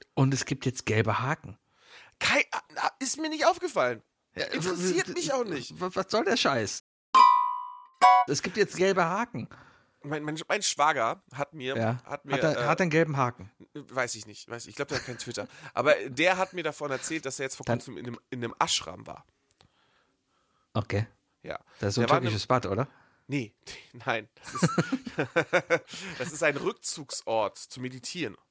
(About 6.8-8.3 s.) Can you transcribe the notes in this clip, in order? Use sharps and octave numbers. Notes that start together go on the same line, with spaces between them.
B5 C6 D6 D#6
C#5 F#5 B5